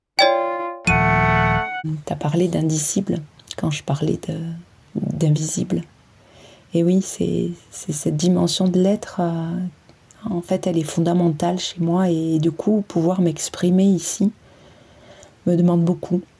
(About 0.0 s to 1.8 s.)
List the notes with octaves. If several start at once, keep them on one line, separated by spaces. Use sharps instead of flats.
F4 C#5 D5 G5
D#1 F3 A3 F#5 D#7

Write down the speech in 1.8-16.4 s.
tu as parlé d'indicible quand je parlais d'invisible. Et oui, c'est cette dimension de l'être en fait, elle est fondamentale chez moi et du coup, pouvoir m'exprimer ici me demande beaucoup.